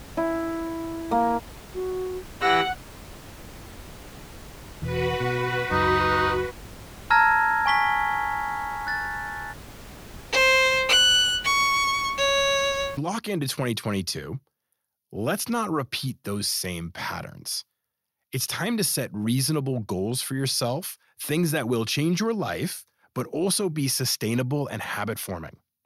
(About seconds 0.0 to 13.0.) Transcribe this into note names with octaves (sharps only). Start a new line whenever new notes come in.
E4
A#3
F#4
E3 G4 F#5 E6 A#6
E1 E3 F#4 B4
B2
C#2 F#2 D#4
A5 A#5 E6 F6 G#6 A#6
G#5 C#6 B6 G7
F#6 A6
C5
F#6
C#6
C#5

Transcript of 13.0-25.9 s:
lock into 2022, let's not repeat those same patterns. It's time to set reasonable goals for yourself, things that will change your life, but also be sustainable and habit forming.